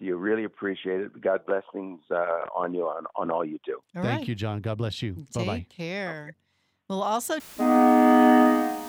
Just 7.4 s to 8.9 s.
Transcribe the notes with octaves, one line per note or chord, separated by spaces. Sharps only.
G#3 A#3 B3 D#4